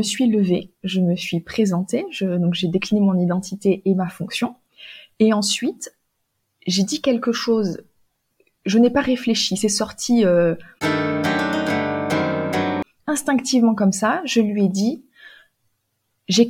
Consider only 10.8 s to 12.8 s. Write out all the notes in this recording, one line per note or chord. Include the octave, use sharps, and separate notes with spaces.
G2 D#3 A3 A4
F#2 F#3 A3 G4
D4
D#4
G2 D3 A3
F#2 D#3 G3 C4
G2 F#3 A3